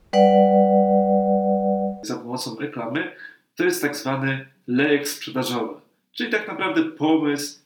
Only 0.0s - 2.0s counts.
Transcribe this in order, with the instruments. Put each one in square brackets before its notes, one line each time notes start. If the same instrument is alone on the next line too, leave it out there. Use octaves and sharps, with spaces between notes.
[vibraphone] G3 B4 D5 F#5